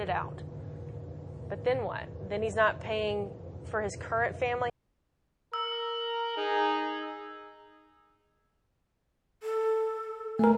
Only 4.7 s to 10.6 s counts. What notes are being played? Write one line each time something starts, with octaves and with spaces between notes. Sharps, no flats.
A#4 E6
D#4 G#4
A4
A3 A#4 G#5